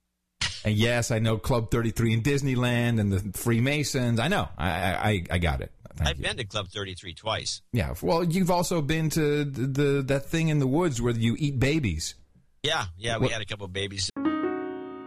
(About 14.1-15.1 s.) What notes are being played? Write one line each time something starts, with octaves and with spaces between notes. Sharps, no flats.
C#4
D#4
F#4